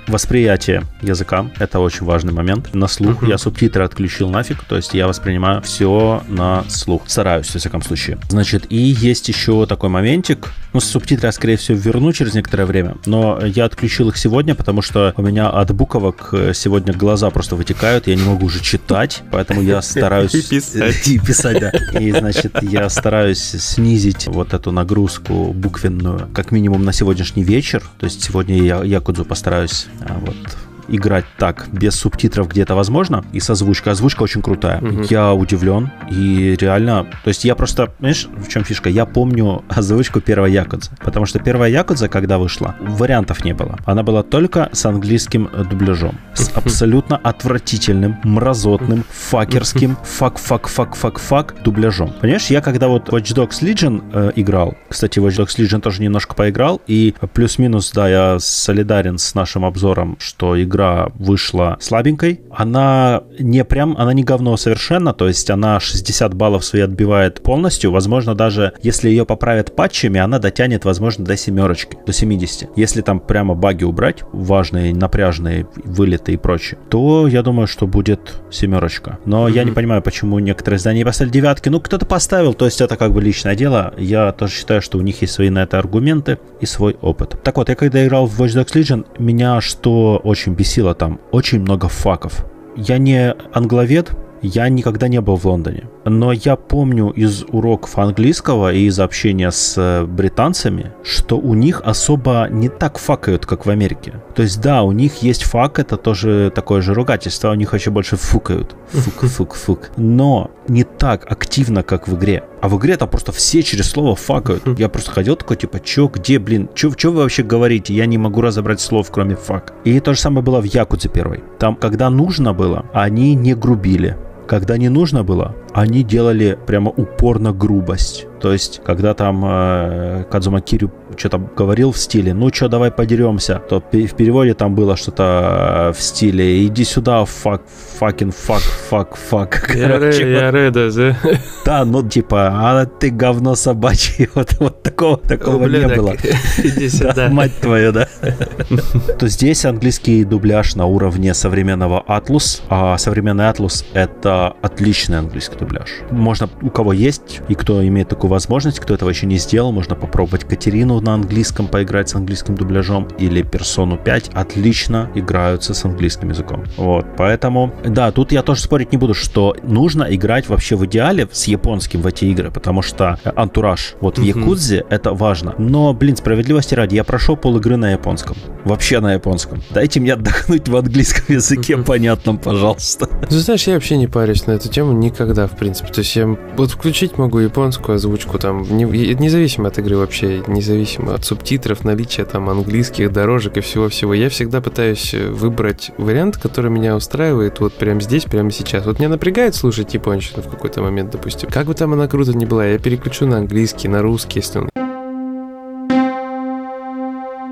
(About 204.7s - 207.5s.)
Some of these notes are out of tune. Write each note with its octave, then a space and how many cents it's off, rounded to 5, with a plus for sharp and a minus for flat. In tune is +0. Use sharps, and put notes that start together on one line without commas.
C4 -15
C4 -5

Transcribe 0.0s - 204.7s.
Восприятие языка— это очень важный момент. На слух я субтитры отключил нафиг, то есть я воспринимаю все на слух. Стараюсь, в всяком случае. Значит, и есть еще такой моментик. Ну, субтитры я, скорее всего, верну через некоторое время, но я отключил их сегодня, потому что у меня от буковок э, сегодня глаза просто вытекают, я не могу уже читать, поэтому я стараюсь... И писать. И писать, да. И, значит, я стараюсь снизить вот эту нагрузку буквенную, как минимум на сегодняшний вечер. То есть сегодня я Якудзу постараюсь а, вот играть так, без субтитров где-то возможно, и с озвучкой. Озвучка очень крутая. Угу. Я удивлен, и реально... То есть я просто... Знаешь, в чем фишка? Я помню озвучку первой Якудза, потому что первая Якудза, когда вышла, вариантов не было. Она была только с английским дубляжом. С абсолютно отвратительным, мразотным, fucker ским, fuck-fuck-fuck-fuck-fuck дубляжом. Понимаешь, я когда вот Watch Dogs Legion э, играл, кстати, Watch Dogs Legion тоже немножко поиграл, и плюс-минус, да, я солидарен с нашим обзором, что игра игра вышла слабенькой. Она не прям, она не говно совершенно, то есть она 60 баллов свои отбивает полностью. Возможно, даже если ее поправят патчами, она дотянет, возможно, до семерочки, до 70. Если там прямо баги убрать, важные, напряжные вылеты и прочее, то я думаю, что будет семерочка. Но mm-hmm. я не понимаю, почему некоторые издания поставили девятки. Ну, кто-то поставил, то есть это как бы личное дело. Я тоже считаю, что у них есть свои на это аргументы и свой опыт. Так вот, я когда играл в Watch Dogs Legion, меня что очень бесило, там очень много факов. Я не англовед, я никогда не был в Лондоне. Но я помню из уроков английского и из общения с э, британцами, что у них особо не так факают, как в Америке. То есть да, у них есть фак, это тоже такое же ругательство, у них вообще больше фукают. Фук, фук, фук. Но не так активно, как в игре. А в игре там просто все через слово факают. Я просто ходил такой, типа, чё, где, блин, чё, чё вы вообще говорите? Я не могу разобрать слов, кроме фак. И то же самое было в Якудзе первой. Там, когда нужно было, они не грубили. Когда не нужно было, они делали прямо упор на грубость. То есть, когда там э, Кадзума Кирю что-то говорил в стиле, ну что, давай подеремся, то в переводе там было что-то в стиле, иди сюда, fuck, fucking, fuck, fuck, fuck. Я, я реда, да? Да, ну типа, а ты говно собачье, вот, вот такого, такого не было. Иди сюда. Мать твою, да. То здесь английский дубляж на уровне современного Atlus, а современный Atlus это отличный английский дубляж. Можно, у кого есть, и кто имеет такую возможность, кто этого еще не сделал, можно попробовать Катерину на английском поиграть с английским дубляжом или Персону 5 отлично играются с английским языком. Вот, поэтому, да, тут я тоже спорить не буду, что нужно играть вообще в идеале с японским в эти игры, потому что антураж вот в Якудзе это важно. Но, блин, справедливости ради, я прошел пол игры на японском. Вообще на японском. Дайте мне отдохнуть в английском языке понятном, пожалуйста. Ты знаешь, я вообще не парюсь на эту тему никогда, в принципе. То есть я вот включить могу японскую озвучку там, не, независимо от игры вообще, независимо от субтитров, наличия там английских дорожек и всего-всего. Я всегда пытаюсь э, выбрать вариант, который меня устраивает вот прямо здесь, прямо сейчас. Вот меня напрягает слушать японщину в какой-то момент, допустим. Как бы там она круто ни была, я переключу на английский, на русский, если он